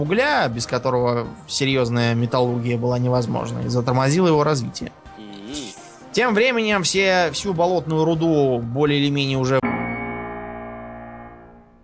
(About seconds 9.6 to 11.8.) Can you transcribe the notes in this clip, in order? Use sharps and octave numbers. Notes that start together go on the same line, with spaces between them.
A#1 A#2 C#7